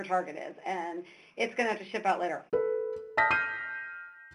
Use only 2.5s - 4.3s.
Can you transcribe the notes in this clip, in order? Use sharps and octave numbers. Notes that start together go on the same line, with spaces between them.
A4 B4
A5 D#6 F6 G6 A#6 B6
F6 G6 C7 D#7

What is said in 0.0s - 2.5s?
target is. And it's going to have to ship out later.